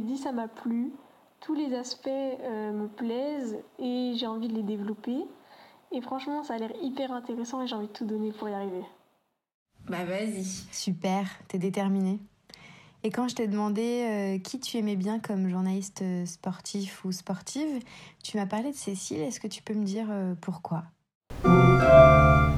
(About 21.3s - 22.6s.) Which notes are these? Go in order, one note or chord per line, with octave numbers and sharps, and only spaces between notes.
C3 F3 B3 F#4 F5 D6
D2 C3 C5 E5 E6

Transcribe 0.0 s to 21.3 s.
dit, ça m'a plu. Tous les aspects euh, me plaisent et j'ai envie de les développer. Et franchement, ça a l'air hyper intéressant et j'ai envie de tout donner pour y arriver. Bah vas-y. Super, t'es déterminée. Et quand je t'ai demandé euh, qui tu aimais bien comme journaliste euh, sportif ou sportive, tu m'as parlé de Cécile. Est-ce que tu peux me dire euh, pourquoi?